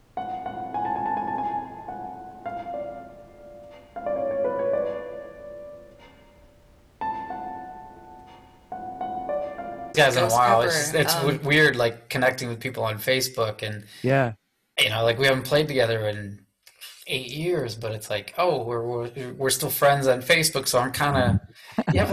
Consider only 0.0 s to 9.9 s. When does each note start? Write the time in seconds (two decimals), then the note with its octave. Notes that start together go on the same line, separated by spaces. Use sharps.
0.17 F#5
0.46 F#5
0.74 G#5
0.85 A5
0.96 G#5
1.06 A5
1.17 G#5
1.27 A5
1.38 G#5
1.88 F#5
2.46 F5
2.74 D5
3.96 F5
4.06 D5
4.16 C#5
4.31 C#5
4.44 B4
4.59 C#5
4.73 D5
7.01 A5
7.30 F#5
8.72 F#5
9.01 F#5
9.29 D5
9.58 F5